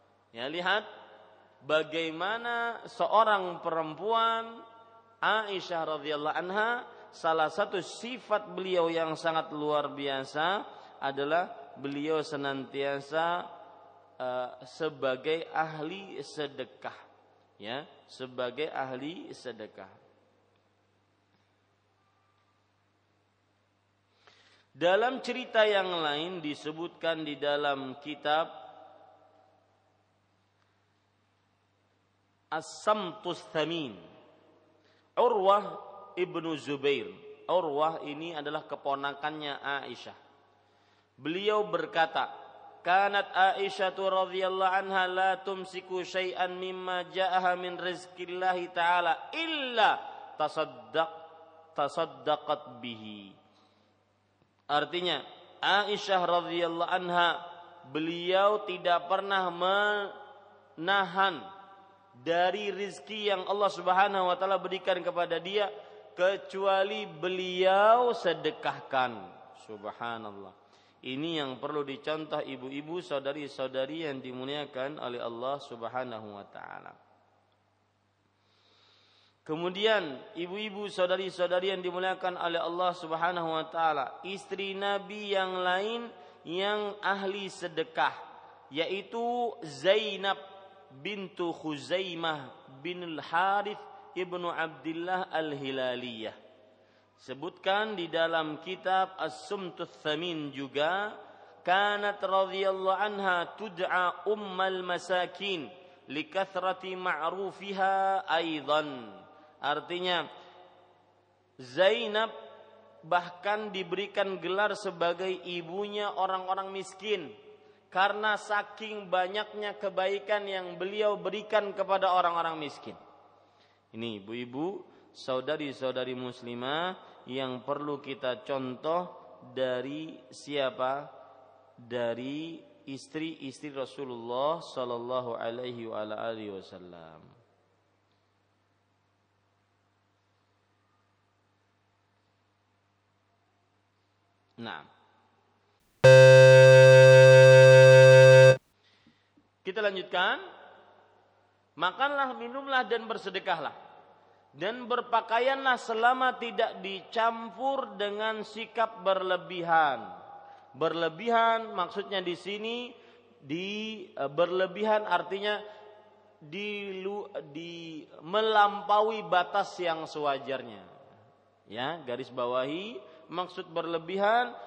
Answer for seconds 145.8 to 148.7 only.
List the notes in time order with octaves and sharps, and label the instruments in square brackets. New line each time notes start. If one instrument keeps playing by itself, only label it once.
[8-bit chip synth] C3 C5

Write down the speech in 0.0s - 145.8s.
Ya lihat bagaimana seorang perempuan Aisyah radhiyallahu anha salah satu sifat beliau yang sangat luar biasa adalah beliau senantiasa Eh, sebagai ahli sedekah ya sebagai ahli sedekah dalam cerita yang lain disebutkan di dalam kitab As-Samtus Thamin. Urwah ibnu Zubair. Urwah ini adalah keponakannya Aisyah. Beliau berkata kanat Aisyah radhiyallahu anha la tumsiku syai'an mimma ja'aha min rizqillahi ta'ala illa tasaddaq tasaddaqat bihi. Artinya Aisyah radhiyallahu anha beliau tidak pernah menahan dari rizki yang Allah Subhanahu wa taala berikan kepada dia kecuali beliau sedekahkan. Subhanallah. Ini yang perlu dicontoh ibu-ibu saudari-saudari yang dimuliakan oleh Allah Subhanahu wa taala. Kemudian ibu-ibu saudari-saudari yang dimuliakan oleh Allah Subhanahu wa taala, istri Nabi yang lain yang ahli sedekah yaitu Zainab bintu Khuzaimah bin Al-Harith ibnu Abdullah Al-Hilaliyah. Sebutkan di dalam kitab As-Sumtuth Thamin juga kanat radhiyallahu anha tud'a ummal masakin likathrati ma'rufiha aidan Artinya Zainab bahkan diberikan gelar sebagai ibunya orang-orang miskin karena saking banyaknya kebaikan yang beliau berikan kepada orang-orang miskin. Ini ibu-ibu, saudari-saudari muslimah yang perlu kita contoh dari siapa? Dari istri-istri Rasulullah sallallahu alaihi wasallam. Nah,